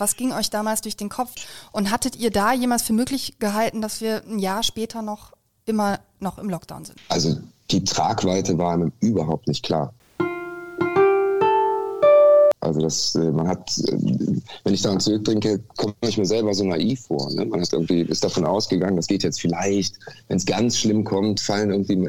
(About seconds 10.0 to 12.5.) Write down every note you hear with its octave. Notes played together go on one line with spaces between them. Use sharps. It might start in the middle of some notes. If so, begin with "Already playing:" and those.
F4
F4
G4
A4
D5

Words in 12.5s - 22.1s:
Also das, äh, man hat, äh, wenn ich daran zurückdenke, kommt ich mir selber so naiv vor. Ne? Man hat irgendwie ist davon ausgegangen, das geht jetzt vielleicht, wenn es ganz schlimm kommt, fallen irgendwie.